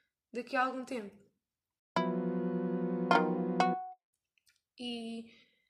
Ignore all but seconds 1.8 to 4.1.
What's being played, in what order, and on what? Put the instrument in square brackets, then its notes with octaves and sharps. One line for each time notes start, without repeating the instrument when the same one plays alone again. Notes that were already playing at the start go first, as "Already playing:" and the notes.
[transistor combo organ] F3 F#3 B3 [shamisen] E4
[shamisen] D#3 D#4 F4
F#4